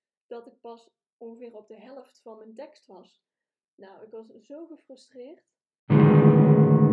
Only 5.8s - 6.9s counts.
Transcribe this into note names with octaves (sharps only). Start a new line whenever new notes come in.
A2 D3 D#3 F3 G#3 B3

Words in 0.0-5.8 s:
dat ik pas ongeveer op de helft van mijn tekst was. Nou, ik was zo gefrustreerd.